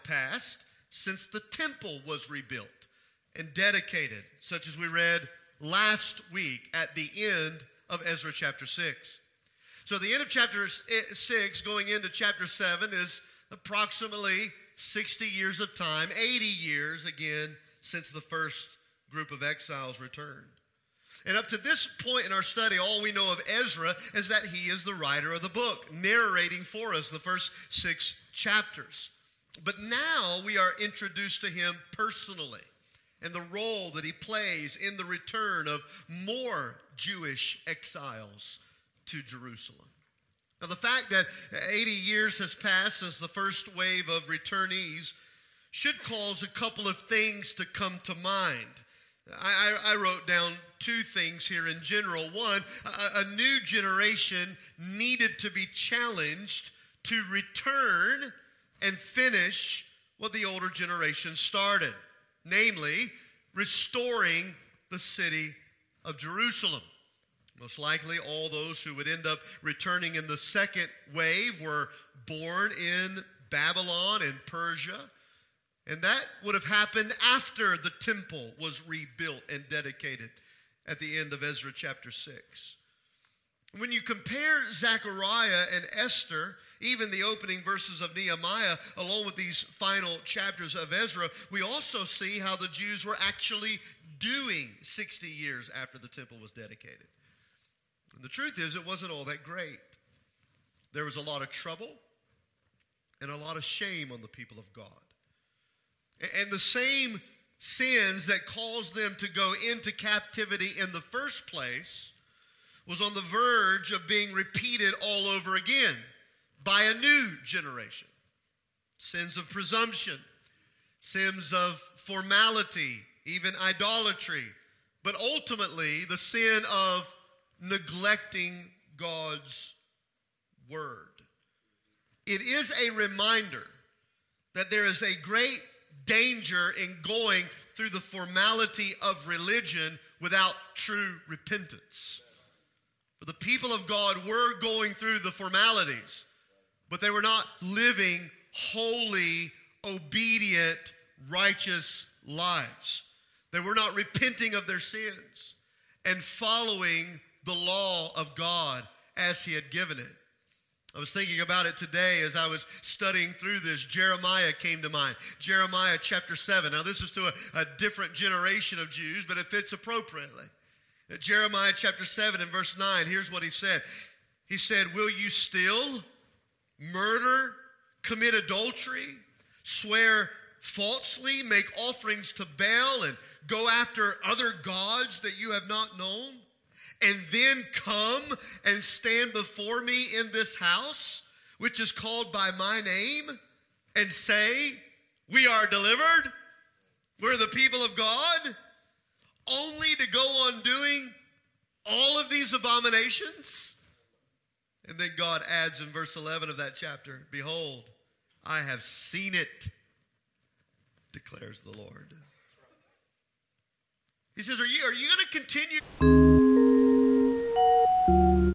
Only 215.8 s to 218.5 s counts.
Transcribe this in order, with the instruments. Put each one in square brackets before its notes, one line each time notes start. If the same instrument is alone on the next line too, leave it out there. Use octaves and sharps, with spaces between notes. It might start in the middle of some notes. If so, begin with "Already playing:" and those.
[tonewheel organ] D2 D#3 [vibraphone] C4 G#4
[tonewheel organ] A#4
[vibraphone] F#5
[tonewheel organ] D2 F#3 F4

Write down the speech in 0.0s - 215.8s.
passed since the temple was rebuilt and dedicated, such as we read last week at the end of Ezra chapter 6. So, the end of chapter eh, 6 going into chapter 7 is approximately 60 years of time, 80 years again since the first group of exiles returned. And up to this point in our study, all we know of Ezra is that he is the writer of the book, narrating for us the first six chapters. But now we are introduced to him personally and the role that he plays in the return of more Jewish exiles to Jerusalem. Now, the fact that 80 years has passed since the first wave of returnees should cause a couple of things to come to mind. I, I, wrote down two things here in general. One, a, a new generation needed to be challenged to return and finish what the older generation started, namely, restoring the city of Jerusalem. Most likely, all those who would end up returning in the second wave were born in Babylon and Persia. And that would have happened after the temple was rebuilt and dedicated at the end of Ezra chapter 6. When you compare Zechariah and Esther, even the opening verses of Nehemiah, along with these final chapters of Ezra, we also see how the Jews were actually doing 60 years after the temple was dedicated. And the truth is, it wasn't all that great. There was a lot of trouble and a lot of shame on the people of God. And the same sins that caused them to go into captivity in the first place was on the verge of being repeated all over again by a new generation. Sins of presumption, sins of formality, even idolatry, but ultimately the sin of neglecting God's word. It is a reminder that there is a great danger in going through the formality of religion without true repentance. For the people of God were going through the formalities, but they were not living holy, obedient, righteous lives. They were not repenting of their sins and following the law of God as He had given it. I was thinking about it today as I was studying through this. Jeremiah came to mind. Jeremiah chapter 7. Now, this is to a, a different generation of Jews, but it fits appropriately. At Jeremiah chapter 7 and verse 9, here's what he said He said, Will you still murder, commit adultery, swear falsely, make offerings to Baal, and go after other gods that you have not known? and then come and stand before me in this house, which is called by my name, and say, We are delivered? We're the people of God? Only to go on doing all of these abominations? And then God adds in verse 11 of that chapter Behold, I have seen it, declares the Lord. He says, Are you, are you going to continue